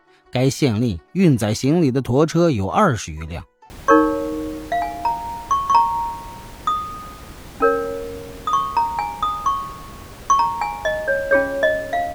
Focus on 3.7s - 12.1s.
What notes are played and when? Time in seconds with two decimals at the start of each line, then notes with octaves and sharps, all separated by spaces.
3.88 D#4 A#4 C#5 C#6
4.72 F5
4.82 G#5
5.05 A#5
5.51 C#6
5.70 C#6
5.75 A#5
6.67 D#6
7.60 C#4 A#4 C#5
8.47 D#6
8.53 C#6
8.77 A#5
8.99 G#5
9.23 D#6
9.46 C#6
10.30 C#6
10.39 A#5
10.61 G#5
10.85 D#5
11.08 C#5
11.31 C#4 F4 G#4 C#5
11.63 D#5
11.93 F5